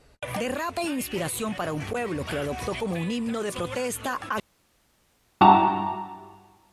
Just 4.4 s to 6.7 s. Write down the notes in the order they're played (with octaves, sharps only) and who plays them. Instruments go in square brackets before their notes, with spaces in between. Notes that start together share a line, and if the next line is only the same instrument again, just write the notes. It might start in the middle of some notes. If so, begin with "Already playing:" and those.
[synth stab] G2 E4 F#4 G4 A5 A#5